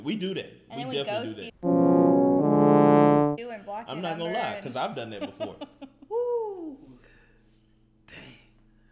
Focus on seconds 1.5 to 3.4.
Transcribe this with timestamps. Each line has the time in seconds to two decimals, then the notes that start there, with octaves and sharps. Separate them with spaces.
1.64 C#2 B2 F3 F#3 C#4
2.40 A2 D3 F3 G#3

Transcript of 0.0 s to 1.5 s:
We do that. And then we definitely ghost do that.